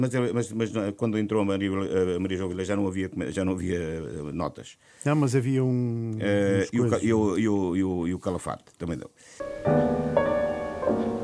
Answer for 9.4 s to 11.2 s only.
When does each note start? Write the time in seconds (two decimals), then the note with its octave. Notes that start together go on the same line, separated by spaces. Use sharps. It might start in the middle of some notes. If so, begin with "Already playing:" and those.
Already playing: C#5 D5
9.65 F1 D#2 D#3 G#3 B3 D5
10.17 C#5
10.26 D5
10.82 C5
10.87 A2 F#3 A#3 C#4 C#5